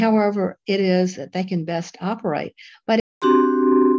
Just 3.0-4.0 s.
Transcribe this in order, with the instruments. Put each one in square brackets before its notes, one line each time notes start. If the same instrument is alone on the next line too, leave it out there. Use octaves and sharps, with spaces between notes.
[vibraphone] C4 D4 F#4 G4 C6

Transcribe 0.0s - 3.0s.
however it is that they can best operate. But